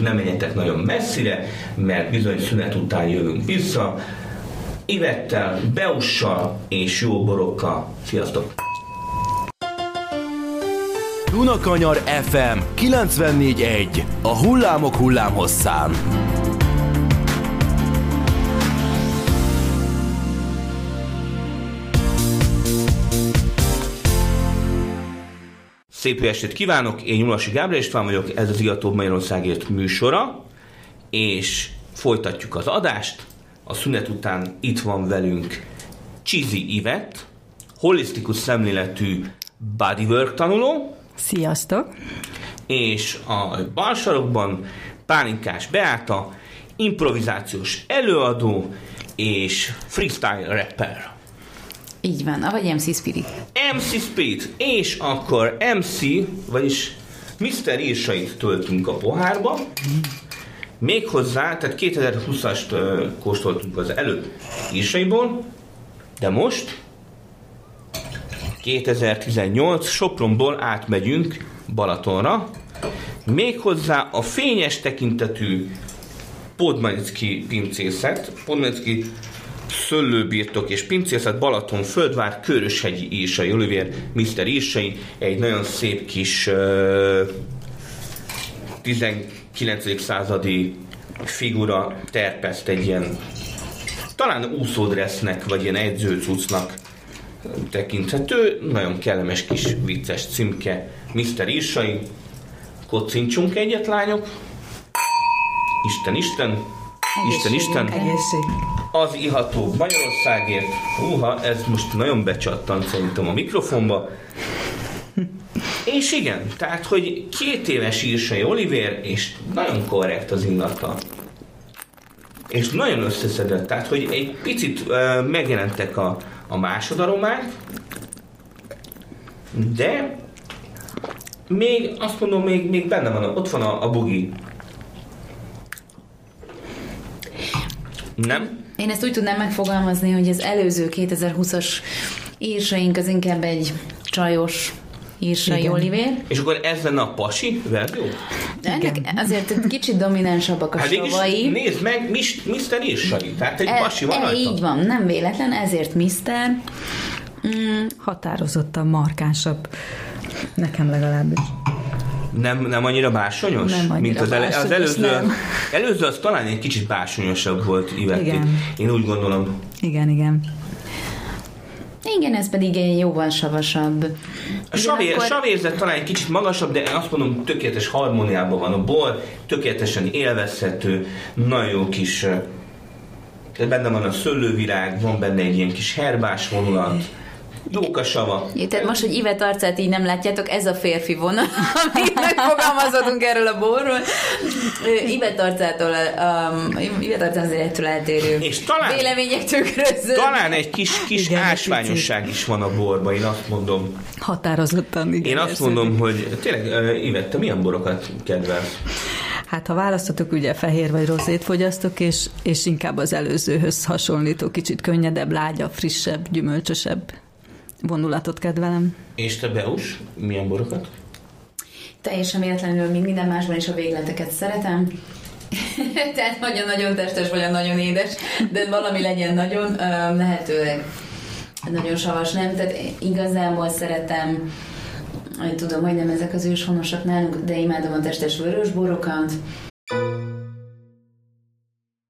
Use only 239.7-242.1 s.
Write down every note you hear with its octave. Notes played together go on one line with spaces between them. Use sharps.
A#2 B4 D#6 A6 D7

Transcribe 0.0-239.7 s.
nem menjetek nagyon messzire, mert bizony szünet után jövünk vissza. Ivettel, Beussal és jó borokkal. Sziasztok! Dunakanyar FM 94.1 A hullámok hullámhosszán. Szép jó estét kívánok, én Nyulasi Gábor István vagyok, ez az Iatóbb Magyarországért műsora, és folytatjuk az adást. A szünet után itt van velünk Csizi Ivet, holisztikus szemléletű bodywork tanuló, Sziasztok! és a bal sarokban Pálinkás Beáta, improvizációs előadó és freestyle rapper. Így van, avagy MC Spirit. MC Speed, és akkor MC, vagyis Mr. Írsait töltünk a pohárba. Méghozzá, tehát 2020-ast ö, kóstoltunk az előbb írsaiból, de most 2018 Sopronból átmegyünk Balatonra, méghozzá a fényes tekintetű Podmanicki pincészet, Podmanicki szőlőbirtok és pincészet Balaton, Földvár, Köröshegyi Írsai, Olivier Mr. Írsai, egy nagyon szép kis uh, 19. századi figura terpeszt egy ilyen talán úszódressznek, vagy ilyen edzőcucnak tekinthető, nagyon kellemes kis vicces címke Mr. Írsai. Kocincsunk egyet, lányok. Isten, Isten. Isten, Isten. Egészség! Az iható Magyarországért. Húha, ez most nagyon becsattant szerintem a mikrofonba. És igen, tehát, hogy két éves írsai Oliver, és nagyon korrekt az illata. És nagyon összeszedett, tehát, hogy egy picit uh, megjelentek a, a másodalomák, de még azt mondom, még, még benne van, ott van a, a bugi. Nem? Én ezt úgy tudnám megfogalmazni, hogy az előző 2020-as írsaink az inkább egy csajos írsai Igen. Oliver. És akkor ez lenne a pasi verzió? Ennek azért egy kicsit dominánsabbak a Hát savai. nézd meg, mis, Mr. Írsai. Tehát egy E- pasi van e, rajta. Így van, nem véletlen, ezért Mr. Mm, Határozottan markánsabb. Nekem legalábbis. Nem, nem annyira básonyos? Nem annyira mint az, ele, az előző. nem. Előző az talán egy kicsit básonyosabb volt Ivetti. Igen. Én úgy gondolom. Igen, igen. igen, ez pedig egy jóval savasabb. A savér, Ugyanakkor- savérzet talán egy kicsit magasabb, de én azt mondom, tökéletes harmóniában van a bor, tökéletesen élvezhető, nagyon jó kis eh, benne van a szőlővirág, van benne egy ilyen kis herbás vonulat, jók a sava. Ja, Tehát most, hogy Ivet arcát így nem látjátok, ez a férfi vonal, amit megfogalmazhatunk erről a borról. Ivet arcától, um, Ivet arcán azért ettől eltérő És talán- vélemények tükröző. Talán egy kis, kis Igen, ásványosság is van a borban, én azt mondom. Határozottan, igen. Én azt mondom, hogy tényleg, uh, Ivette, milyen borokat kedvelsz? Hát ha választotok, ugye fehér vagy rozét fogyasztok, és, és inkább az előzőhöz hasonlító, kicsit könnyedebb, lágyabb, frissebb, gyümölcsösebb vonulatot kedvelem. És te, Beus, milyen borokat? Teljesen véletlenül, mint minden másban is a végleteket szeretem. Tehát nagyon-nagyon testes, vagy nagyon édes, de valami legyen nagyon, lehetőleg nagyon savas, nem? Tehát igazából szeretem, hogy tudom, hogy nem ezek az őshonosak nálunk, de imádom a testes vörös borokat,